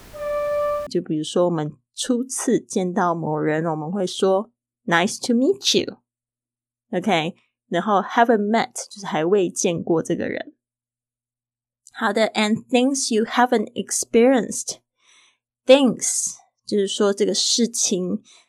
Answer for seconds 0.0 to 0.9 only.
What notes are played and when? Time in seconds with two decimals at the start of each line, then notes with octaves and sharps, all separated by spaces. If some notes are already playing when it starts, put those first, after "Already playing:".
0.15 D5